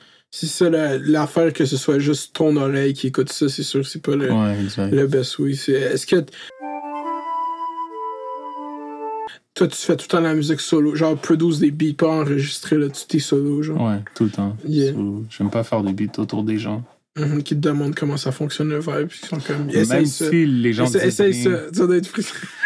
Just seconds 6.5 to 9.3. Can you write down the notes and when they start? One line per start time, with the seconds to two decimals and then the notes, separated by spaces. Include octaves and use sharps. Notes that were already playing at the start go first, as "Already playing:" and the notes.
Already playing: C5
6.59 D4 G5
6.80 D4 A5
6.92 C6
7.03 E4 B5
7.24 E4
7.46 E4
7.68 E4
7.89 A4 B5
8.11 C5
8.33 D4
8.54 D4
8.76 A4 A5
8.98 A4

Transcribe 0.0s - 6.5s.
C'est ça la- l'affaire que ce soit juste ton oreille qui écoute ça, c'est sûr que c'est pas le, Ouais, exact. le best way. Est-ce que